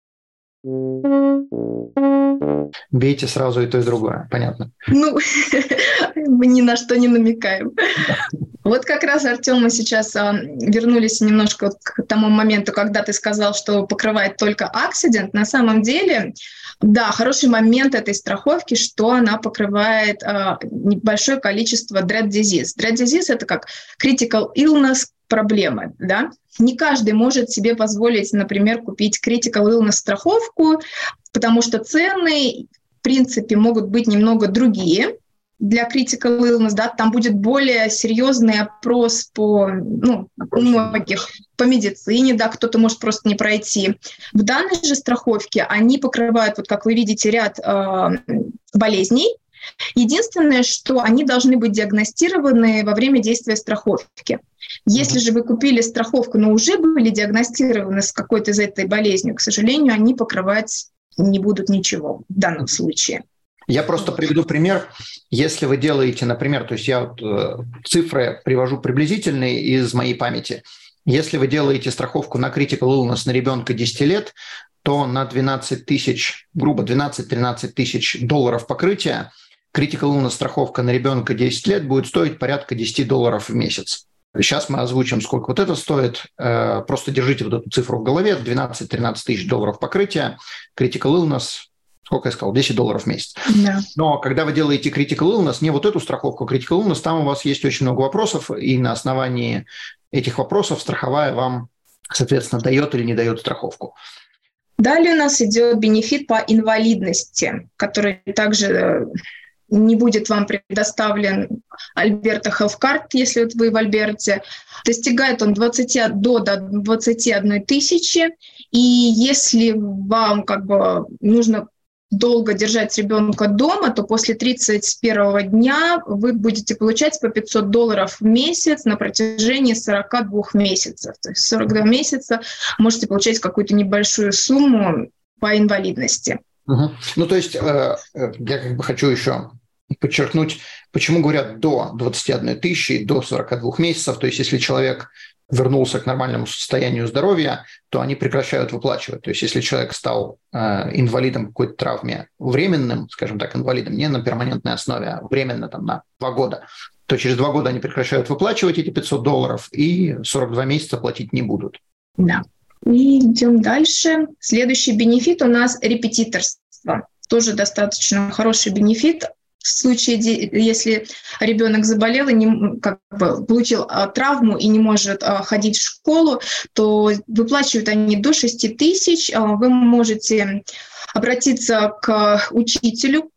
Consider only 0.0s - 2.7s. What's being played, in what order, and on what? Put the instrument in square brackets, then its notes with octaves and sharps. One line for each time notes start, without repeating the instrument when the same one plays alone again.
[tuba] C3
C#4
A#1
C#4
D2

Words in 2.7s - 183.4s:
бейте сразу и то, и другое. Понятно. Ну, мы ни на что не намекаем. Вот как раз, Артем, мы сейчас а, вернулись немножко к тому моменту, когда ты сказал, что покрывает только акцидент. На самом деле, да, хороший момент этой страховки, что она покрывает а, небольшое количество dread disease. Dread disease– это как critical illness, проблемы, да. Не каждый может себе позволить, например, купить critical illness страховку, потому что цены, в принципе, могут быть немного другие, для critical illness, да, там будет более серьезный опрос по, ну, у многих, по медицине, да, кто-то может просто не пройти. В данной же страховке они покрывают, вот как вы видите, ряд э, болезней. Единственное, что они должны быть диагностированы во время действия страховки. Если же вы купили страховку, но уже были диагностированы с какой-то из этой болезнью, к сожалению, они покрывать не будут ничего в данном случае. Я просто приведу пример. Если вы делаете, например, то есть я вот, э, цифры привожу приблизительные из моей памяти. Если вы делаете страховку на critical illness на ребенка 10 лет, то на 12 тысяч, грубо 12-13 тысяч долларов покрытия critical illness страховка на ребенка 10 лет будет стоить порядка 10 долларов в месяц. Сейчас мы озвучим, сколько вот это стоит. Э, просто держите вот эту цифру в голове. 12-13 тысяч долларов покрытия. Critical illness сколько я сказал, 10 долларов в месяц. Да. Но когда вы делаете critical illness, не вот эту страховку critical illness, там у вас есть очень много вопросов, и на основании этих вопросов страховая вам, соответственно, дает или не дает страховку. Далее у нас идет бенефит по инвалидности, который также э, не будет вам предоставлен Альберта Хелфкарт, если вот вы в Альберте. Достигает он 20, до, до 21 тысячи. И если вам как бы нужно долго держать ребенка дома, то после 31 дня вы будете получать по 500 долларов в месяц на протяжении 42 месяцев. То есть 42 месяца можете получать какую-то небольшую сумму по инвалидности. Угу. Ну, то есть э, э, я как бы хочу еще подчеркнуть, почему говорят до 21 тысячи, до 42 месяцев. То есть если человек вернулся к нормальному состоянию здоровья, то они прекращают выплачивать. То есть если человек стал э, инвалидом какой-то травме временным, скажем так, инвалидом, не на перманентной основе, а временно там на два года, то через два года они прекращают выплачивать эти 500 долларов и 42 месяца платить не будут. Да. И идем дальше. Следующий бенефит у нас репетиторство. Тоже достаточно хороший бенефит в случае, если ребенок заболел и не, как бы, получил а, травму и не может а, ходить в школу, то выплачивают они до 6 тысяч. А, вы можете обратиться к учителю.